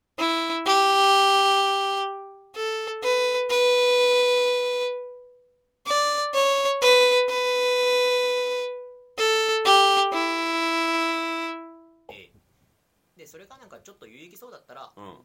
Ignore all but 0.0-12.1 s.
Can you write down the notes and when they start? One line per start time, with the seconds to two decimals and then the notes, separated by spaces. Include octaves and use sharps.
0.19 E4
0.66 G4
2.55 A4
3.03 B4
3.50 B4
5.87 D5
6.34 C#5
6.81 B4
7.29 B4
9.18 A4
9.65 G4
10.13 E4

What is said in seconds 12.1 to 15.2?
考えてでそれがなんかちょっと有意義そうだったら、うん。